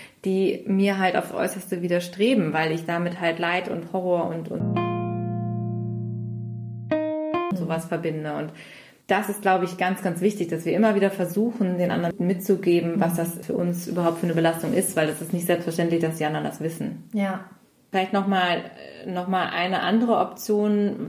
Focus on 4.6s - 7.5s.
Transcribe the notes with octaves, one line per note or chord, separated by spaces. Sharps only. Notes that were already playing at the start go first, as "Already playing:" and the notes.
Already playing: A#2 F3 G#3
F4
D#4
F4